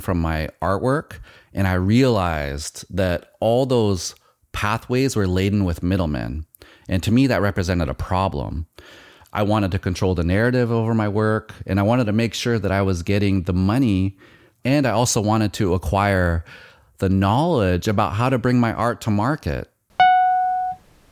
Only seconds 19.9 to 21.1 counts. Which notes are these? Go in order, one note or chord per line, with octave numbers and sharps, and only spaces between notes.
F#5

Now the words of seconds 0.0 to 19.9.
from my artwork. And I realized that all those pathways were laden with middlemen. And to me, that represented a problem. I wanted to control the narrative over my work and I wanted to make sure that I was getting the money. And I also wanted to acquire the knowledge about how to bring my art to market.